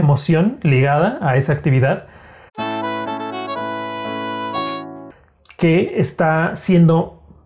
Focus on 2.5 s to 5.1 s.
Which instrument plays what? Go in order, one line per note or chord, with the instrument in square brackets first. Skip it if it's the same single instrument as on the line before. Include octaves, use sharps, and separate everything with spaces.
[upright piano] A2 A3 C#4 E4 [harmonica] A4
[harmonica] B4
[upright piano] A2 A3 C#4 E4 [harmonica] A4
[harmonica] A4
F#4
C#5
[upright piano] A2 A3 C#4 E4 [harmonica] B4
[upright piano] A2 A3 C#4 E4
[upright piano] E3 C#4 F#4 [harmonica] C#5